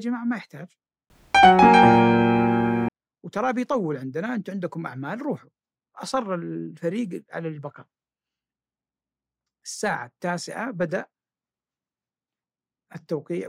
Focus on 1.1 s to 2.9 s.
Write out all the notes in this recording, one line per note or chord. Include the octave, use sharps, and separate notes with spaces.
G5
F#3 F#5
G#5
A#3
G5
A#2